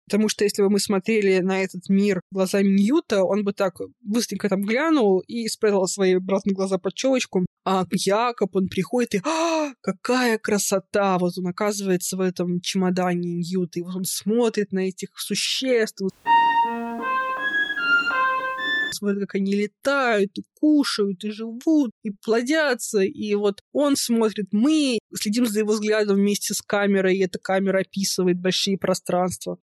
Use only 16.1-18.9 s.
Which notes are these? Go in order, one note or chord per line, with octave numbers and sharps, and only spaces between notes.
A#5
A#3
C5
G#6
F6
C5
A6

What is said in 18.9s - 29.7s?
смотрит, как они летают, и кушают, и живут, и плодятся, и вот он смотрит, мы следим за его взглядом вместе с камерой, и эта камера описывает большие пространства.